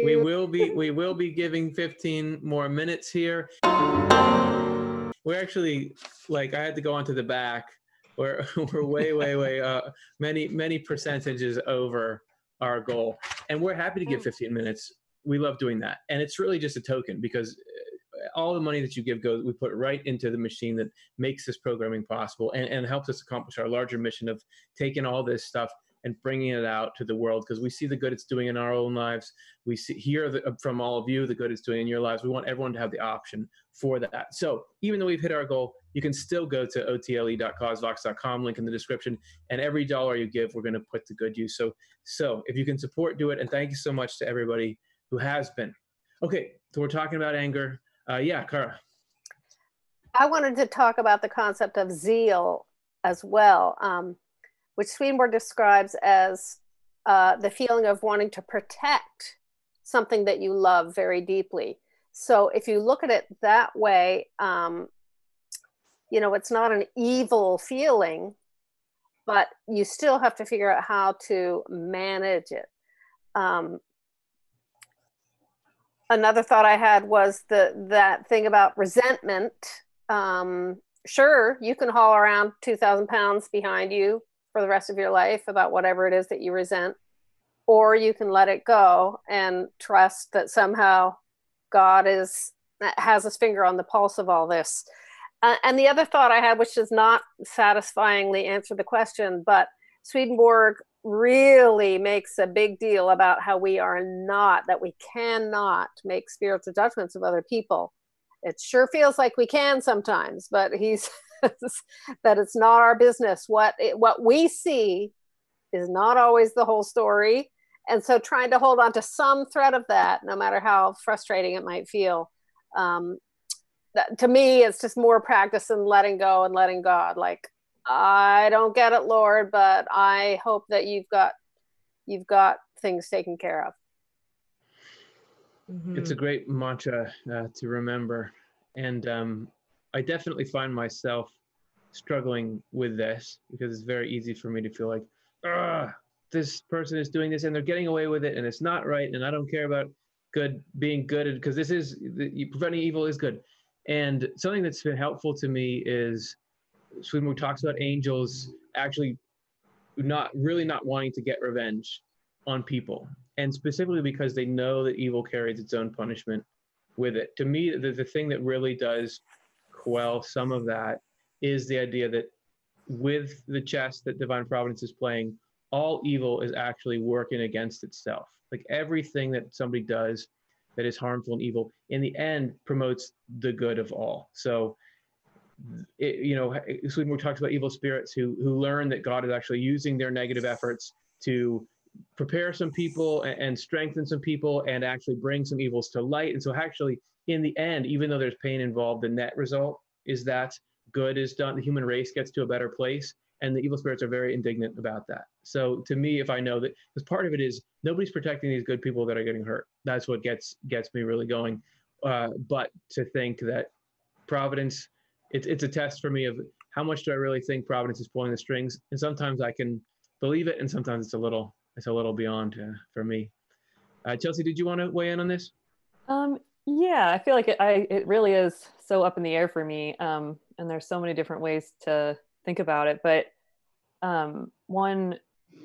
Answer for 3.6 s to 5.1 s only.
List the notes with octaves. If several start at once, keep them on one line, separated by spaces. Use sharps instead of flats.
F#3 D#4 F4
D3
G2
A#3 C4 D4
F#3